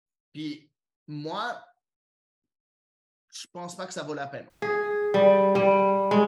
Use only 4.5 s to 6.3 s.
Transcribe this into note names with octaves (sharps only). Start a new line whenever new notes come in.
G#4
G3
G3
G#3